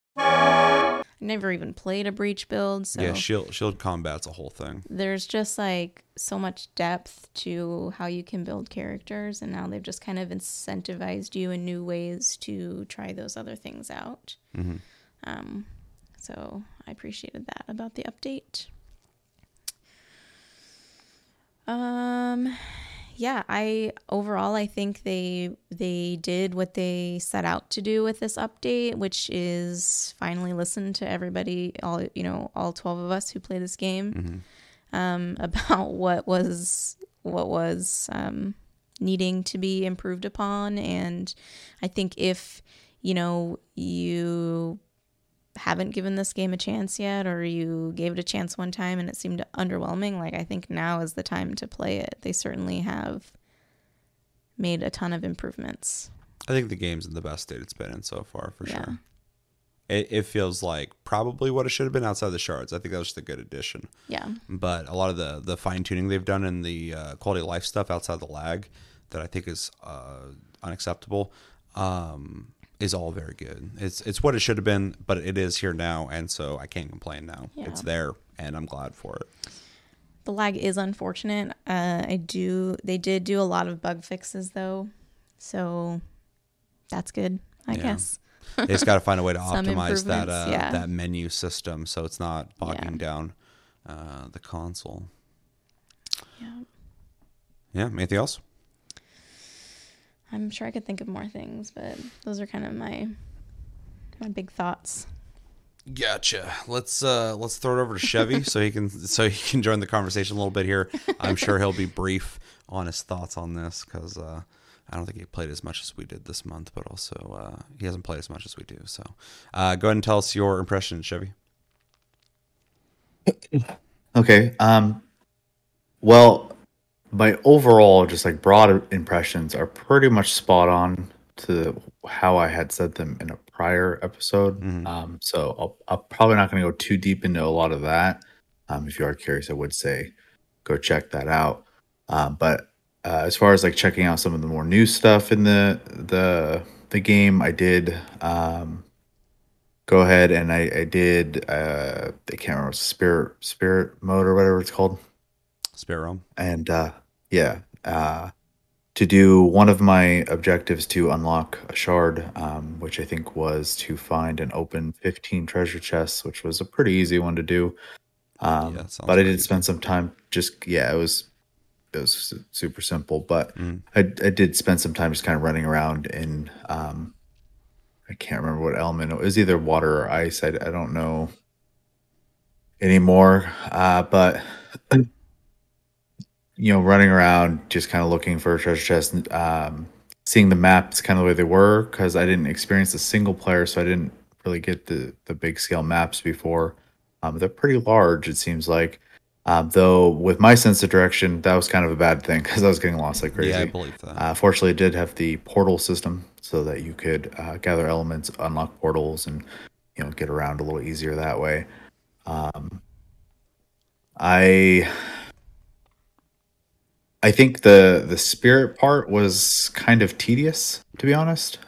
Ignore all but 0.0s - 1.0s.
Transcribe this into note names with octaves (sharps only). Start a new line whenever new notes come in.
E2 E3 C#4 D5 G#5 C#6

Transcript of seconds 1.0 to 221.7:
I never even played a breach build. So Yeah, shield shield combat's a whole thing. there's just like so much depth to how you can build characters and now they've just kind of incentivized you in new ways to try those other things out um, so i appreciated that about the update um yeah i overall i think they they did what they set out to do with this update which is finally listen to everybody all you know all 12 of us who play this game um, about what was what was um, needing to be improved upon. And i think if you know you haven't given this game a chance yet or you gave it a chance one time and it seemed underwhelming like i think now is the time to play it they certainly have made a ton of improvements I think the game's in the best state it's been in so far for Yeah. sure. It, it feels like probably what it should have been outside the shards. I think that was just a good addition. yeah But a lot of the the fine tuning they've done in the uh, quality of life stuff outside the lag that I think is uh, unacceptable um, is all very good. It's it's what it should have been, but it is here now, and so I can't complain now. Yeah. It's there, and I'm glad for it. the lag is unfortunate uh, i do they did do a lot of bug fixes though so that's good i Yeah. guess They just got to find a way to optimize that uh, yeah. that menu system so it's not bogging down uh, the console. yeah Yeah. Anything else? I'm sure I could think of more things, but those are kind of my my big thoughts. Gotcha. Let's uh let's throw it over to Chevy so he can so he can join the conversation a little bit here. I'm sure he'll be brief on his thoughts on this because uh, I don't think he played as much as we did this month, but also uh, he hasn't played as much as we do. So uh, go ahead and tell us your impression, Chevy. Okay. Um well, my overall just like broad impressions are pretty much spot on to how I had said them in a prior episode. Mhm. Um so I'll, I'm probably not going to go too deep into a lot of that. Um if you are curious, I would say go check that out. Um but uh, as far as like checking out some of the more new stuff in the the the game, I did um go ahead and I, I did uh I can't remember spirit spirit mode or whatever it's called. Sparrow. And uh yeah, uh to do one of my objectives to unlock a shard, um, which I think was to find and open 15 treasure chests, which was a pretty easy one to do. Um, Yeah, but I did spend some time just yeah, it was it was super simple, but Mhm. I I did spend some time just kind of running around in um I can't remember what element it was either water or ice. I, I don't know anymore. Uh, but you know, running around just kind of looking for a treasure chest, and, um, seeing the maps kind of the way they were because I didn't experience a single player, so I didn't really get the the big scale maps before. Um, they're pretty large, it seems like. Um, though with my sense of direction, that was kind of a bad thing because I was getting lost like crazy. Yeah, I believe that. Uh, fortunately, it did have the portal system so that you could uh, gather elements, unlock portals, and you know get around a little easier that way. Um, I I think the the spirit part was kind of tedious, to be honest.